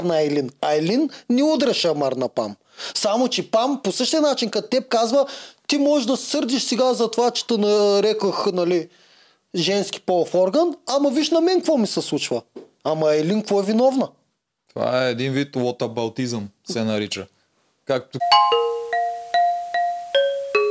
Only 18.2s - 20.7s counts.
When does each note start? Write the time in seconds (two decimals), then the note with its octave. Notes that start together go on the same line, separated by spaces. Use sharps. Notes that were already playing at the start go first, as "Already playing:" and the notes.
Already playing: F5
18.32 G#5 C6
18.52 A#4
18.93 F5
19.34 F5
19.74 F5
20.15 C#5
20.55 G#4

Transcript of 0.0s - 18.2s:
на Айлин. Айлин не удря шамар на Пам. Само, че Пам по същия начин, като теб казва, ти можеш да се сърдиш сега за това, че те нареках, нали, женски полов орган, ама виж на мен какво ми се случва. Ама Елин какво е виновна? Това е един вид лотабалтизъм, се нарича. Както